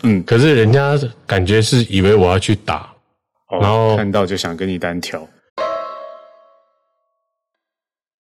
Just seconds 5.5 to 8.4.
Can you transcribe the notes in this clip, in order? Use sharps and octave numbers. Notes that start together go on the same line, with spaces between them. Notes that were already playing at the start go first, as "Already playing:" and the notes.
C5 C#5 D#5 E5